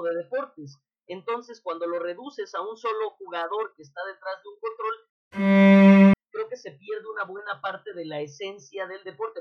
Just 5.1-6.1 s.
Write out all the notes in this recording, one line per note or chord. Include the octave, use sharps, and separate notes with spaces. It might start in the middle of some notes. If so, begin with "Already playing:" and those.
G3